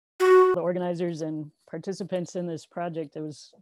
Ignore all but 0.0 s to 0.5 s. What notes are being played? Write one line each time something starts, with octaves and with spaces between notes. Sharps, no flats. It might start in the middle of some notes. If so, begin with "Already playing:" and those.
F#4